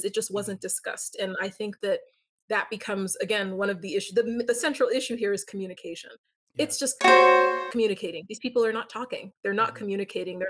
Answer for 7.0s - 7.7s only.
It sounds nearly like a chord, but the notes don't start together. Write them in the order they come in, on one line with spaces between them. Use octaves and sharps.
C#5 F#4 C5